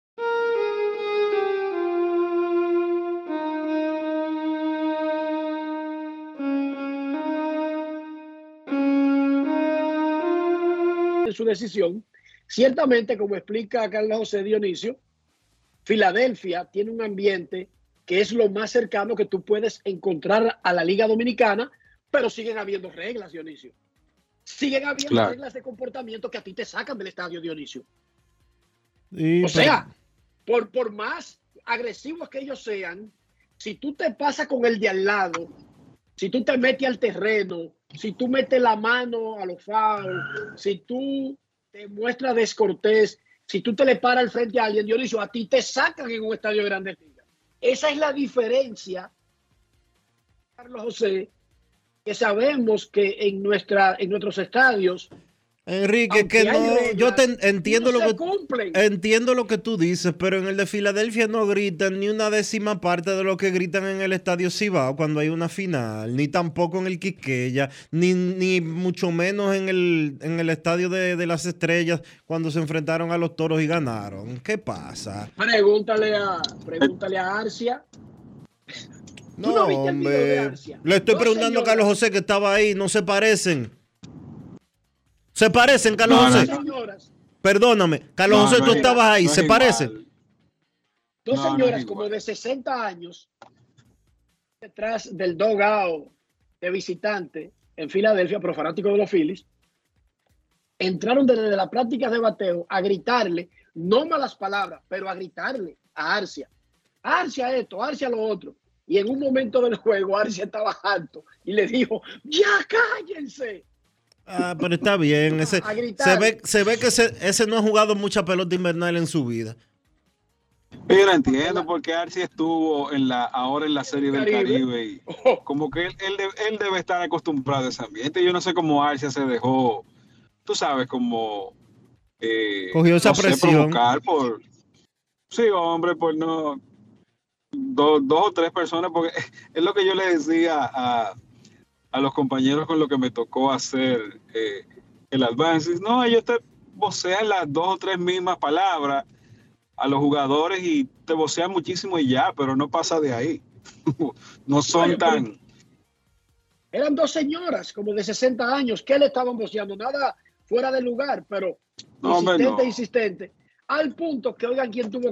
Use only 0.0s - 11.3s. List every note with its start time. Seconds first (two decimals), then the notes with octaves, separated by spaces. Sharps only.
0.20 A#4
0.58 G#4
0.97 G#4
1.35 G4
1.74 F4
3.28 D#4
3.67 D#4
4.05 D#4
6.37 C#4
6.76 C#4
7.13 D#4
8.68 C#4
9.45 D#4
10.23 F4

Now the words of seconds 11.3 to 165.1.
en su decisión. Ciertamente, como explica Carlos José Dionisio, Filadelfia tiene un ambiente que es lo más cercano que tú puedes encontrar a la Liga Dominicana, pero siguen habiendo reglas, Dionisio siguen habiendo claro. reglas de comportamiento que a ti te sacan del estadio, Dionisio. Y, o sea, por, por más agresivos que ellos sean, si tú te pasas con el de al lado, si tú te metes al terreno, si tú metes la mano a los fouls, si tú te muestras descortés, si tú te le paras al frente a alguien, Dionisio, a ti te sacan en un estadio de grandes ligas. Esa es la diferencia, Carlos José, que sabemos que en, nuestra, en nuestros estadios Enrique, que no, reglas, yo te entiendo no lo que cumplen. entiendo lo que tú dices, pero en el de Filadelfia no gritan ni una décima parte de lo que gritan en el estadio Cibao cuando hay una final, ni tampoco en el Quiqueya, ni, ni mucho menos en el, en el estadio de, de, las estrellas cuando se enfrentaron a los toros y ganaron. ¿Qué pasa? Pregúntale a, pregúntale a Arcia. No, no hombre. Le estoy preguntando a Carlos José que estaba ahí, no se parecen. ¿Se parecen, Carlos no, José? Señoras. Perdóname, Carlos no, José, tú estabas ahí, ¿se parecen? Dos señoras como de 60 años detrás del dogao de visitante en Filadelfia, pero fanático de los Phillies, entraron desde la práctica de bateo a gritarle, no malas palabras, pero a gritarle a Arcia. Arcia esto, Arcia lo otro. Y en un momento del juego, Arcia estaba alto y le dijo, ya cállense. Ah, pero está bien. Ese, se, ve, se ve que ese, ese, no ha jugado mucha pelota invernal en su vida. Yo no entiendo por qué Arcia estuvo en la, ahora en la serie del Caribe. y como que él, él, debe, él, debe estar acostumbrado a ese ambiente. Yo no sé cómo Arcia se dejó, tú sabes, como... Eh, Cogió esa no presión. Sé, por, sí, hombre, pues no dos, dos o tres personas, porque es lo que yo le decía a, a los compañeros con lo que me tocó hacer eh, el advance. No, ellos te vocean las dos o tres mismas palabras a los jugadores y te vocean muchísimo y ya, pero no pasa de ahí. no son Oye, tan... Eran dos señoras como de 60 años que le estaban voceando, nada fuera de lugar, pero no, insistente, no. insistente al punto que oigan quién tuvo